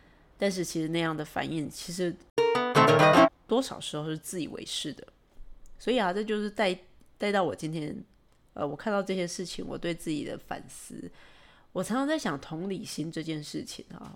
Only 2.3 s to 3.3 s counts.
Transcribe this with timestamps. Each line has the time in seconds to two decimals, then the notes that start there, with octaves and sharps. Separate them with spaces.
2.38 A#4
2.55 B3
2.75 B2 D#3 A3 C4
2.87 A#2 D#3 A#4 C#5
2.99 D#3 G3 B4 D5 D#5
3.13 F3 F#3 C4 C#4 E4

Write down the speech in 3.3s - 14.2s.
多少时候是自以为是的。所以啊，这就是带带到我今天，呃，我看到这些事情，我对自己的反思。我常常在想同理心这件事情啊。